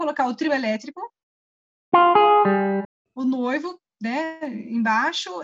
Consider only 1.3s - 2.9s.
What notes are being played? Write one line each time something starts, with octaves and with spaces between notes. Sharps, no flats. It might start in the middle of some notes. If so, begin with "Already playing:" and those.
F4
G#4
G3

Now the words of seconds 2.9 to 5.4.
o noivo, né, embaixo,